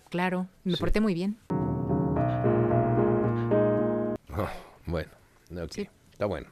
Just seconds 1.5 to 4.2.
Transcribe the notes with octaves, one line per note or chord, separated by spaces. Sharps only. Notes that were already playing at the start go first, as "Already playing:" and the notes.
Already playing: E1 D#2 C#3 F#3
E1
D#2 C#3 F#3
B1
A#2 G#3
B1
A#2 G#3
A#2
G#3 D#4
A#2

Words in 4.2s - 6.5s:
Ah, bueno, está bueno.